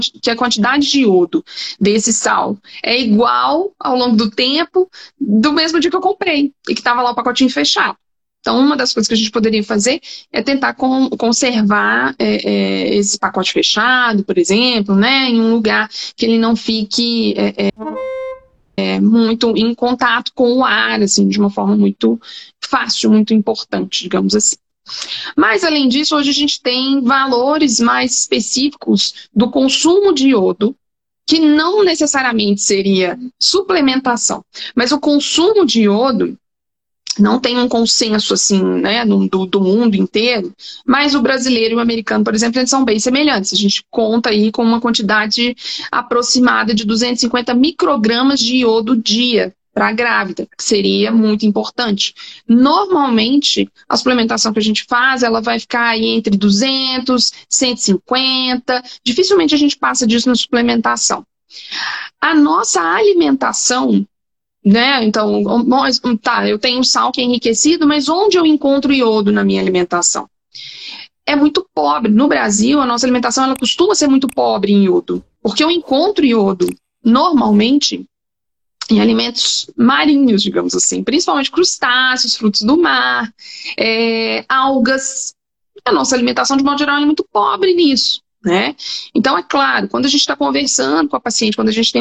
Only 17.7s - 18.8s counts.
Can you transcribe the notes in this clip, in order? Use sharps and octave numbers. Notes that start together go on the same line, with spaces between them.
A3
D#4
A3
C5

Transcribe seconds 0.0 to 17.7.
que a quantidade de iodo desse sal é igual ao longo do tempo do mesmo dia que eu comprei e que estava lá o pacotinho fechado. Então, uma das coisas que a gente poderia fazer é tentar com, conservar é, é, esse pacote fechado, por exemplo, né, em um lugar que ele não fique é,